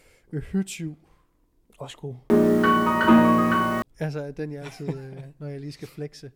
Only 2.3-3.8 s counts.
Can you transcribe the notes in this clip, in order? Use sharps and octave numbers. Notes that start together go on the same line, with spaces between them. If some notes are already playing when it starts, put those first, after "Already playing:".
Already playing: A#1 A#2 G#3 D#4
C#6 F#6
A#5 D#6
F#6
A#1 A#2 A#3 D#4 A#5 D#6
C#6
D#6
C#6 F#6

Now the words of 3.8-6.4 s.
altså den jeg altid, øh, når jeg lige skal flexe.